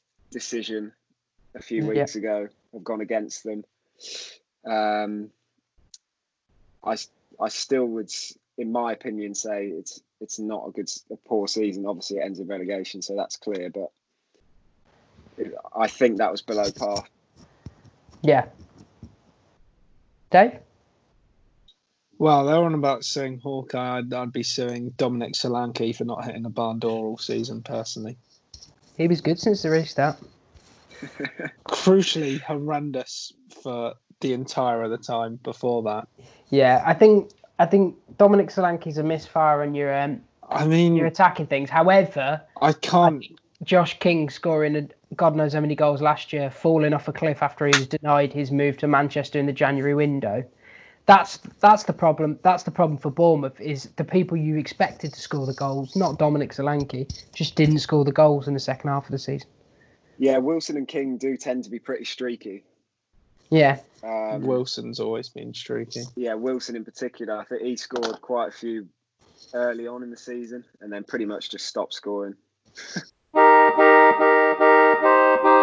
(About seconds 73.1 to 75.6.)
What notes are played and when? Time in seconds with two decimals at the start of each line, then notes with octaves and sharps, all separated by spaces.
73.35 D#4 G4 A#4
73.77 D#4 G4 A#4
74.19 D#4 G4 A#4
74.60 D#4 G4 A#4
75.02 D#4 G4 C5
75.44 D#4 G4 C5